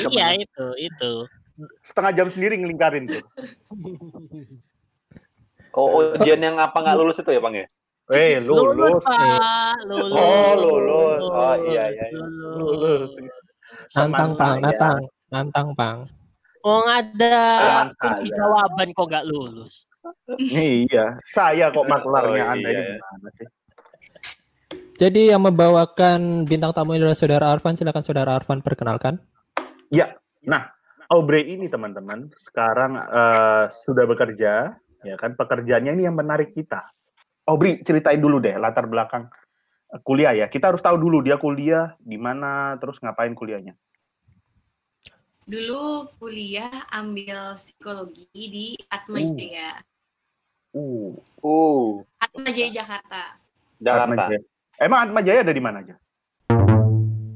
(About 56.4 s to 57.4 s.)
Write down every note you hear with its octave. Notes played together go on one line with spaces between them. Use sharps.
A#2
G2
A2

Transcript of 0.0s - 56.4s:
Iya itu, itu. Setengah jam sendiri ngelingkarin tuh. Oh, ujian yang apa nggak lulus itu ya, Bang ya? Eh, lulus. Pak. Lulus. Oh, lulus. Oh, iya, iya, iya. Lulus. Nantang, Teman Pang, saya. nantang, nantang, Pang. Oh, ada kunci saja. jawaban kok nggak lulus. Iya, saya kok maklarnya Oh, Anda iya. ini gimana sih? Jadi yang membawakan bintang tamu adalah Saudara Arvan. Silakan Saudara Arvan perkenalkan. Ya, nah Aubrey ini teman-teman sekarang eh, sudah bekerja, ya kan? Pekerjaannya ini yang menarik kita. Aubrey ceritain dulu deh latar belakang eh, kuliah ya. Kita harus tahu dulu dia kuliah di mana, terus ngapain kuliahnya. Dulu kuliah ambil psikologi di Atma Uh. Jaya. Uh, Uh, Atma Jaya Jakarta. Jakarta. Atmajaya. Emang Atma Jaya ada di mana aja?